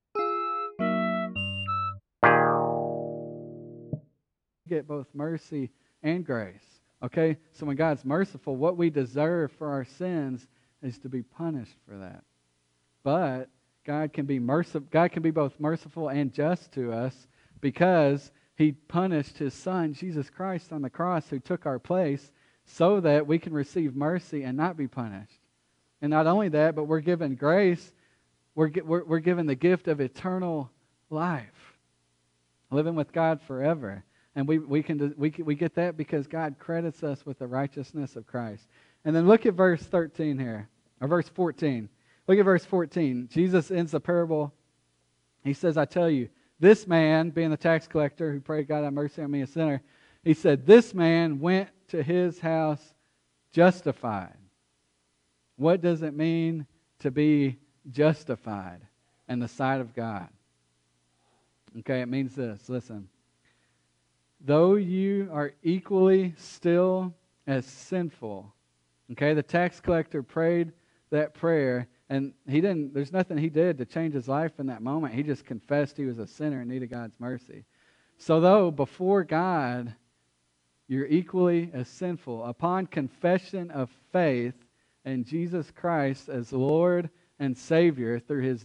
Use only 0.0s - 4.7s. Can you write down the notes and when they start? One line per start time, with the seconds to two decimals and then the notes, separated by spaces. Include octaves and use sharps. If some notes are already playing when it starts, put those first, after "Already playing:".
0.15 F4 G#4 E6
0.79 F#3 A#3 D#4 E5
1.36 G2 F7
1.67 E6
2.23 A#2 D#3 G4 G#4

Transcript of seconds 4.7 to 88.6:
get both mercy and grace. Okay? So when God's merciful, what we deserve for our sins is to be punished for that. But God can be merciful God can be both merciful and just to us because he punished his son Jesus Christ on the cross who took our place so that we can receive mercy and not be punished. And not only that, but we're given grace. We're, we're, we're given the gift of eternal life, living with God forever. And we, we, can, we, can, we get that because God credits us with the righteousness of Christ. And then look at verse 13 here, or verse 14. Look at verse 14. Jesus ends the parable. He says, I tell you, this man, being the tax collector who prayed, God have mercy on me, a sinner, he said, This man went to his house justified what does it mean to be justified in the sight of God? Okay, it means this. Listen. Though you are equally still as sinful. Okay, the tax collector prayed that prayer, and he didn't, there's nothing he did to change his life in that moment. He just confessed he was a sinner and needed God's mercy. So, though before God, you're equally as sinful, upon confession of faith in Jesus Christ as Lord and Savior through his